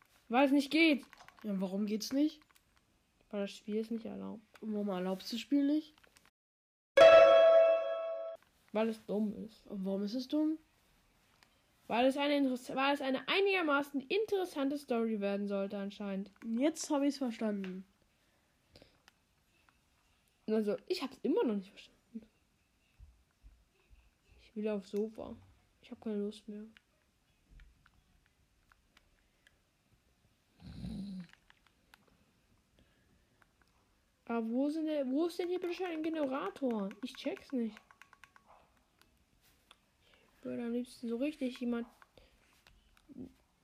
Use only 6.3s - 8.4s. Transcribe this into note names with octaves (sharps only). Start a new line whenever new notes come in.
C#5 E5